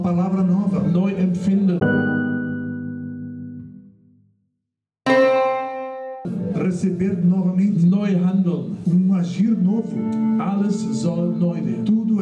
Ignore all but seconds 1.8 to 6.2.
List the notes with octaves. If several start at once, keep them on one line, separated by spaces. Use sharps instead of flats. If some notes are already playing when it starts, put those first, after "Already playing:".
G#2 D#3 G3 B3 F#6
C4 C5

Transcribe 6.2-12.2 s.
receber novamente um agir novo. Tudo